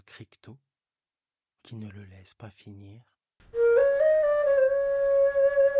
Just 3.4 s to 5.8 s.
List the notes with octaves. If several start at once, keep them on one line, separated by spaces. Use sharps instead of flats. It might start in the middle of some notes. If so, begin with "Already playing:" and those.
A#4
C#5
D#5
D5
C#5
C5
C#5